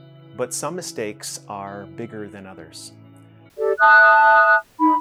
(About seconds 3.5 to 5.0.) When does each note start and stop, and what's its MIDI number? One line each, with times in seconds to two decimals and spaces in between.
3.58 3.72 67
3.58 3.72 69
3.58 3.72 74
3.80 4.55 76
3.80 4.55 81
3.80 4.55 87
3.80 4.55 90
4.80 4.94 63
4.80 4.94 83